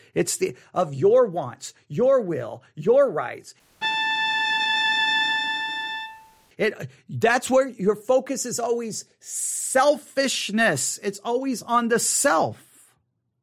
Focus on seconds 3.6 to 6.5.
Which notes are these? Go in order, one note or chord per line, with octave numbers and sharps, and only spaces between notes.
A5 A6